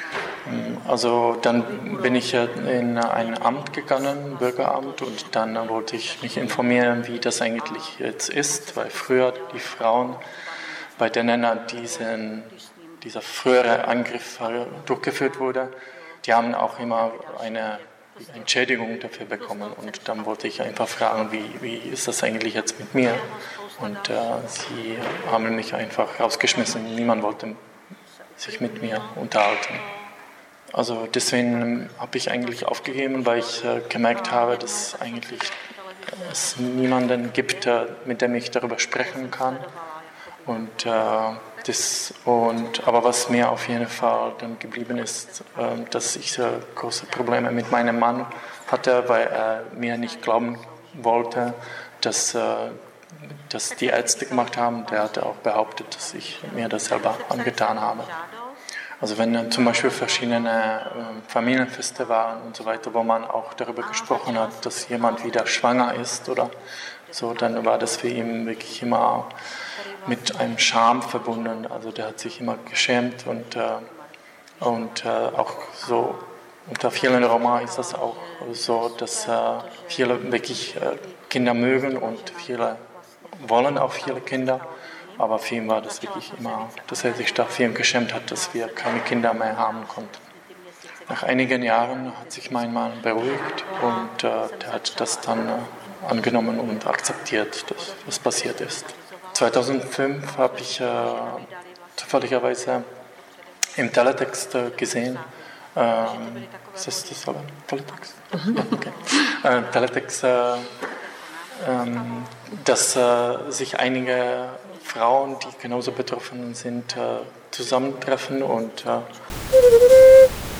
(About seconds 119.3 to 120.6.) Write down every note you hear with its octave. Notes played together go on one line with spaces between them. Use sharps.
C5
B4
A#4
B4
C5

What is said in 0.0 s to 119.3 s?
Also dann bin ich in ein Amt gegangen, Bürgeramt, und dann wollte ich mich informieren, wie das eigentlich jetzt ist, weil früher die Frauen, bei denen äh, diesen, dieser frühere Angriff äh, durchgeführt wurde, die haben auch immer eine Entschädigung dafür bekommen. Und dann wollte ich einfach fragen, wie, wie ist das eigentlich jetzt mit mir? Und äh, sie haben mich einfach rausgeschmissen. Niemand wollte sich mit mir unterhalten. Also deswegen habe ich eigentlich aufgegeben, weil ich äh, gemerkt habe, dass eigentlich es niemanden gibt, äh, mit dem ich darüber sprechen kann. Und, äh, das, und, aber was mir auf jeden Fall dann geblieben ist, äh, dass ich äh, große Probleme mit meinem Mann hatte, weil er mir nicht glauben wollte, dass, äh, dass die Ärzte gemacht haben. Der hatte auch behauptet, dass ich mir das selber angetan habe. Also wenn dann zum Beispiel verschiedene äh, Familienfeste waren und so weiter, wo man auch darüber gesprochen hat, dass jemand wieder schwanger ist oder so, dann war das für ihn wirklich immer mit einem Scham verbunden. Also der hat sich immer geschämt und, äh, und äh, auch so unter vielen Roma ist das auch so, dass äh, viele wirklich äh, Kinder mögen und viele wollen auch viele Kinder. Aber für ihn war das wirklich immer, dass er sich dafür geschämt hat, dass wir keine Kinder mehr haben konnten. Nach einigen Jahren hat sich mein Mann beruhigt und äh, der hat das dann äh, angenommen und akzeptiert, dass was passiert ist. 2005 habe ich äh, zufälligerweise im Teletext äh, gesehen, ähm, ist das das alle? Teletext? Okay. Äh, Teletext, äh, ähm, dass äh, sich einige Frauen, die genauso betroffen sind, äh, zusammentreffen und,